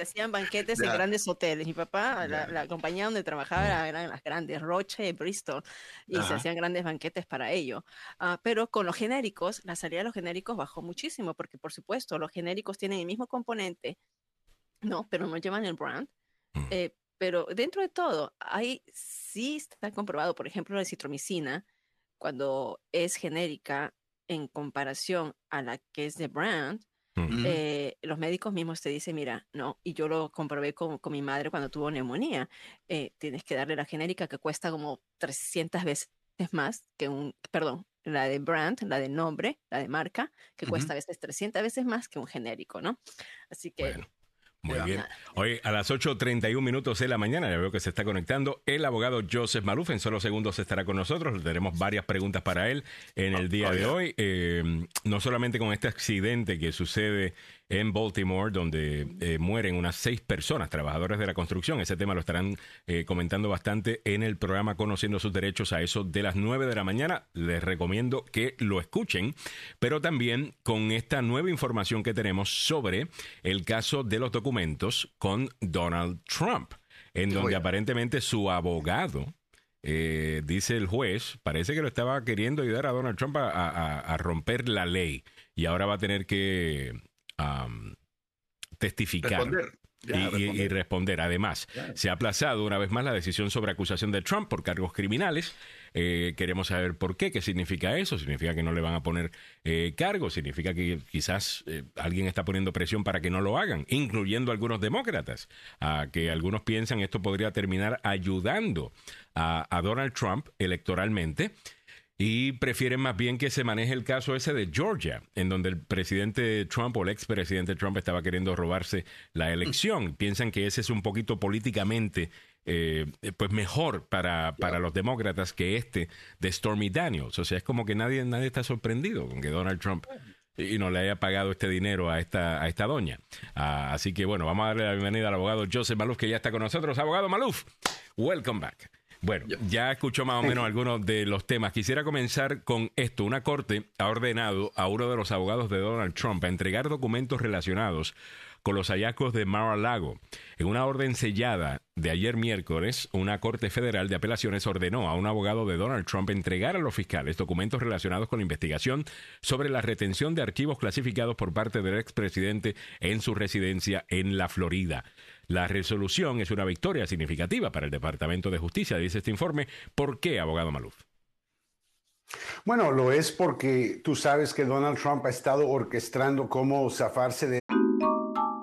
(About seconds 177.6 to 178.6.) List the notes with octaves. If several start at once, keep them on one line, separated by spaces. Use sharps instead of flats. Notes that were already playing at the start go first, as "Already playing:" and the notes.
A3 B3 C4 D#4 F#4 G4
D#5 A#5 C#6 D6
G#5 A5 D6 E6